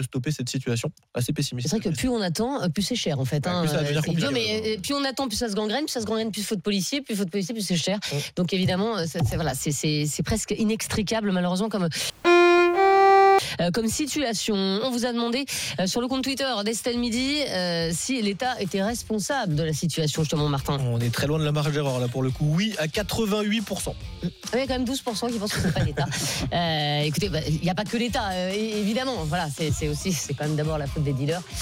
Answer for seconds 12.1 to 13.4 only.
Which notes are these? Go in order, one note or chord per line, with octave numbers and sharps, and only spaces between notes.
F4
G4